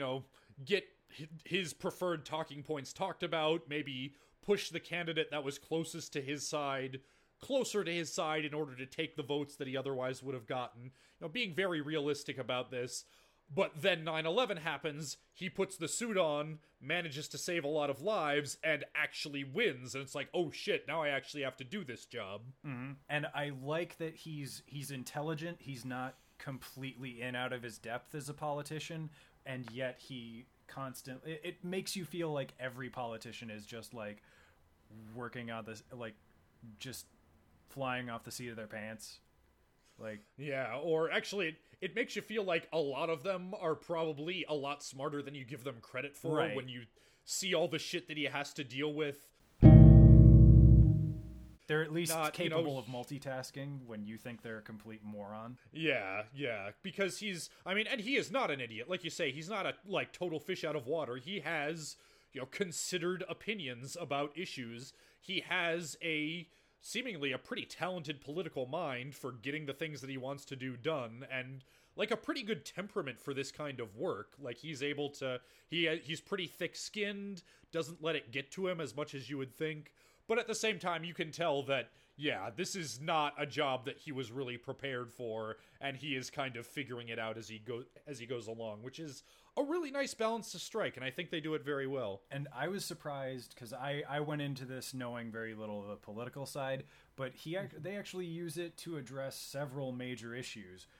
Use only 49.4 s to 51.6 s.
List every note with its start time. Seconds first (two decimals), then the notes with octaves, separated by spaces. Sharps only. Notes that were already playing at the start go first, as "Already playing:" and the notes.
49.62 B1 A2 D#3